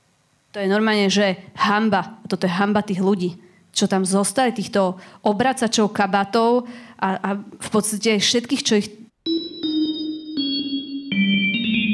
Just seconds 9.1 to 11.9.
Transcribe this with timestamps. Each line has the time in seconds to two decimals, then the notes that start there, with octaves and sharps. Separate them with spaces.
9.26 E4
9.63 D#4
10.37 C#4
11.12 G3
11.54 A#3
11.64 A3
11.74 G#3